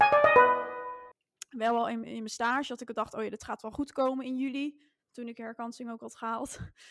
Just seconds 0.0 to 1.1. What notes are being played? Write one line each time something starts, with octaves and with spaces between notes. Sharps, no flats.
G#5
D5
D#5
B4